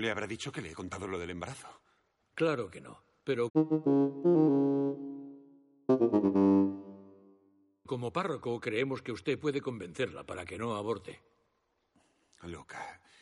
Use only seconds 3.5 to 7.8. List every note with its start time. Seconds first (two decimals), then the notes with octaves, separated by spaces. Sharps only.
3.55 D#3
3.71 D#3
3.86 C#3
4.24 F3
4.36 D#3
4.48 C#3
5.89 C3
6.00 A#2
6.12 G#2
6.23 G2
6.35 G2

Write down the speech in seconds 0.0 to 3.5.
le habrá dicho que le he contado lo del embarazo? Claro que no. Pero